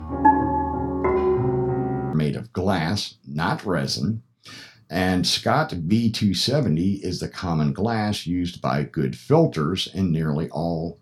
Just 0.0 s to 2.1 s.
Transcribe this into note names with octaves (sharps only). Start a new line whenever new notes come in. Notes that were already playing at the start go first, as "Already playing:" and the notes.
Already playing: D#2
C#3 F#3 C#4
D#4
D#2
C#3 F#3 C#4
C#2 F#4
C3 F#3
C#2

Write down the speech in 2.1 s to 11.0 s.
made of glass, not resin, And Schott B270 is the common glass used by good filters, and nearly all